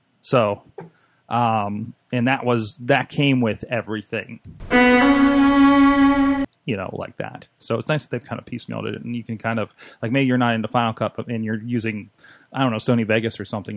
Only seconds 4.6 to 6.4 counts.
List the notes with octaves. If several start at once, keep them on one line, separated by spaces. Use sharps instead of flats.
B3
C#4